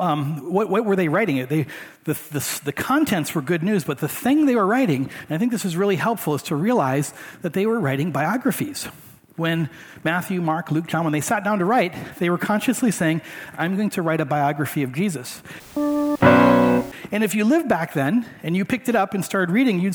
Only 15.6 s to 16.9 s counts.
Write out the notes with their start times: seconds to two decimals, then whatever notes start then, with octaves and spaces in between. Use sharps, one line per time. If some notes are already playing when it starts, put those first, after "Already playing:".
15.76 D4
16.22 B1 F#3 B3 C#4 F#4 B4 C5 D5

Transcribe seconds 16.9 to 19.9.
And if you lived back then and you picked it up and started reading, you'd